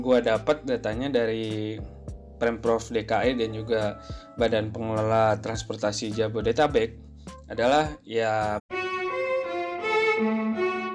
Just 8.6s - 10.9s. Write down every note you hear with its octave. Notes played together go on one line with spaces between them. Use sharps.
F#4
C5
F4
A4
A3
F#4